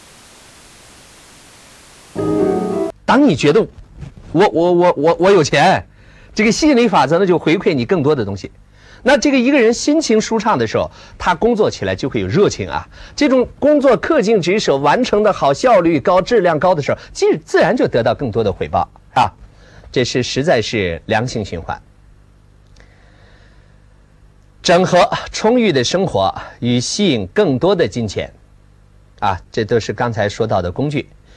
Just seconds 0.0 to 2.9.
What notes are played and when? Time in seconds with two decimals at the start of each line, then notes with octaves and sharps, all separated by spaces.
2.16 A1 D#4 G#4
2.38 F#3 A3 F#4 G4
2.71 E4 E5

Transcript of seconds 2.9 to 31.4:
当你觉得我我我我我有钱，这个吸引力法则呢就回馈你更多的东西。那这个一个人心情舒畅的时候，他工作起来就会有热情啊。这种工作恪尽职守、完成的好、效率高、质量高的时候，自自然就得到更多的回报啊。这是实在是良性循环。整合充裕的生活与吸引更多的金钱，啊，这都是刚才说到的工具。